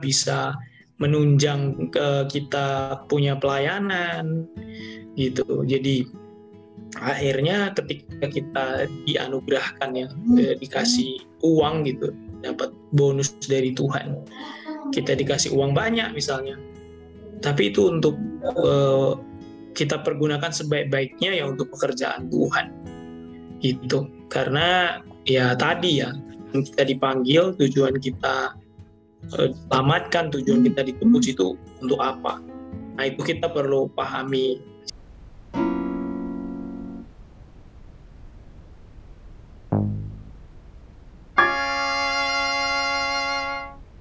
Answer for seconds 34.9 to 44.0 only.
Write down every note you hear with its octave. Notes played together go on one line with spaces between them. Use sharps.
F#3 A#3 B3 C#4 E4 F4
G#1
C#4 F5 D6 G#6 A6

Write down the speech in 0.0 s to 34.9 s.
bisa menunjang ke kita punya pelayanan gitu. Jadi akhirnya ketika kita dianugerahkan ya hmm. dikasih uang gitu dapat bonus dari Tuhan kita dikasih uang banyak misalnya tapi itu untuk uh, kita pergunakan sebaik-baiknya ya untuk pekerjaan Tuhan gitu karena ya tadi ya kita dipanggil tujuan kita selamatkan tujuan kita ditebus itu untuk apa? Nah itu kita perlu pahami